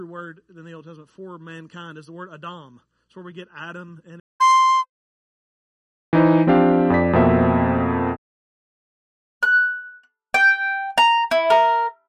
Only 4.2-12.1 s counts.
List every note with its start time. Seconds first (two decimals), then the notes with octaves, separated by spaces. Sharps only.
4.40 C6
6.13 E3 D#4 C5
6.47 F3 C4 D4 G4 F5
6.90 F2 D5 B6
7.13 F2 B2 A#3 C4 E5
9.43 F#6
10.34 G5
10.98 A#5
11.31 E4
11.50 A#4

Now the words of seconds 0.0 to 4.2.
word in the Old Testament for mankind is the word Adam. It's where we get Adam and